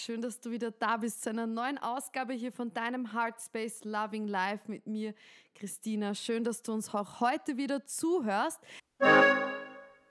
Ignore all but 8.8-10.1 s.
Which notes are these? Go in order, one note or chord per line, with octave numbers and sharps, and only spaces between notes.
D#3 G#3 C4 C#5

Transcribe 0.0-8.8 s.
Schön, dass du wieder da bist zu einer neuen Ausgabe hier von deinem Heartspace Loving Life mit mir, Christina. Schön, dass du uns auch heute wieder zuhörst.